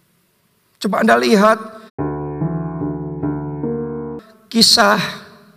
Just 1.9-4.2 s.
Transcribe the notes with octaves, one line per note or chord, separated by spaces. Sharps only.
D2
E3
D2
D2
A#3